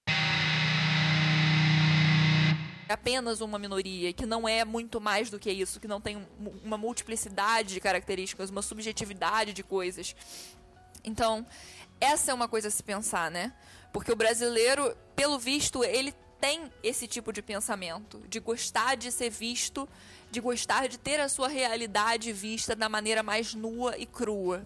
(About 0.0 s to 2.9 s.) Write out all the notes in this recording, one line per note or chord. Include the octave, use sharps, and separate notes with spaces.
D#3 F#3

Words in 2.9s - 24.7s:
apenas uma minoria, que não é muito mais do que isso, que não tem uma multiplicidade de características, uma subjetividade de coisas. Então, essa é uma coisa a se pensar, né? Porque o brasileiro, pelo visto, ele tem esse tipo de pensamento, de gostar de ser visto, de gostar de ter a sua realidade vista da maneira mais nua e crua,